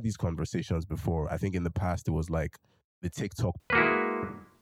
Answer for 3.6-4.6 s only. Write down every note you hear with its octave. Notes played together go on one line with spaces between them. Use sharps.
G#3 A#3 E4 F#4 B4